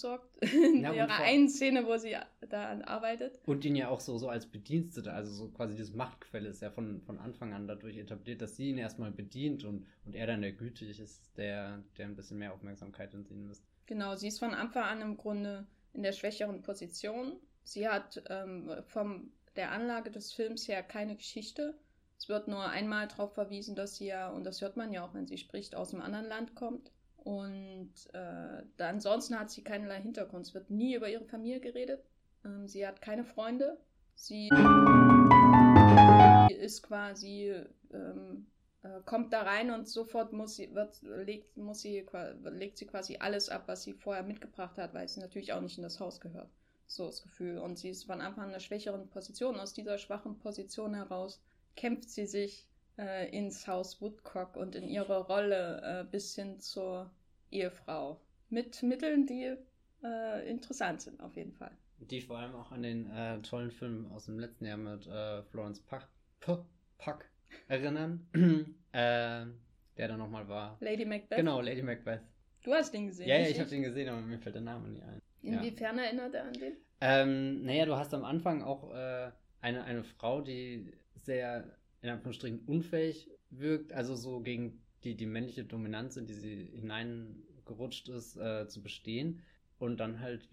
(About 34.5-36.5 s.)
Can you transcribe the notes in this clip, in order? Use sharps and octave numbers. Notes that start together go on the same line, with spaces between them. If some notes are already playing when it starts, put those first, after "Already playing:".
Already playing: D3 C#4 F#6
G#3
D6
C#4
C#6
B2
B2 C#6
B2
B5
B2
A5
B2
G#2 A5
G#3
G#5
G#3
G#3 F#5